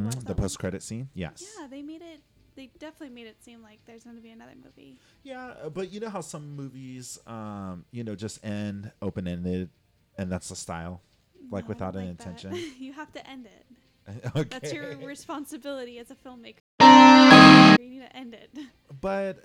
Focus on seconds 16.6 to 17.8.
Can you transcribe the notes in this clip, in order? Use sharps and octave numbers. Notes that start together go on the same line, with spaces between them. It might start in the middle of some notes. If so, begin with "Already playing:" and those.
C4 D4 A#5
D#3 G3 A#3 D#6 G#6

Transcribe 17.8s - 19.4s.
You need to end it. but